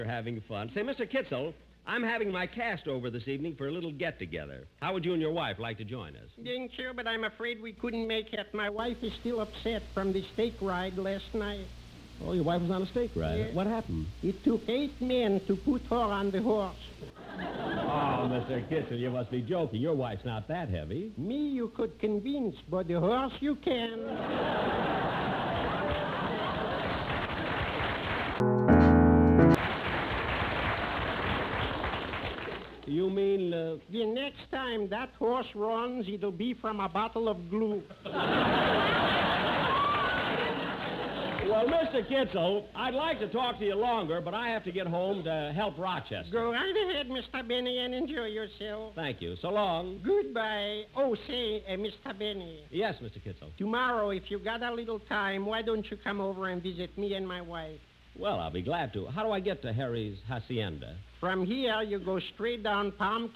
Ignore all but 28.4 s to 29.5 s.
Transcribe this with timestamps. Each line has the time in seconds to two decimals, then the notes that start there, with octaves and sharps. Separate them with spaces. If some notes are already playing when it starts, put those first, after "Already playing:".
Already playing: B2 G#3 B3
28.68 E2 D3 A3
29.38 C#3 E3 B3